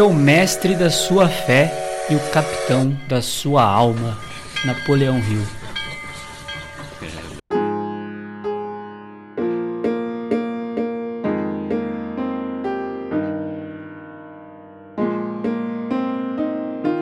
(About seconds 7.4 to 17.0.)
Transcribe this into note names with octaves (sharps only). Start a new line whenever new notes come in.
G#2 F3 G#4
G#4
A#2 F3 A#3
A#3
A#3
A#3
F2 D#3 G#3
A#3
C4
G4
G2 D#3 D#4
A#2 F3 G#3
A#3
C4
D#4
D#3 F4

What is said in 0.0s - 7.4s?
é o mestre da sua fé e o capitão da sua alma, Napoleão Hill. É,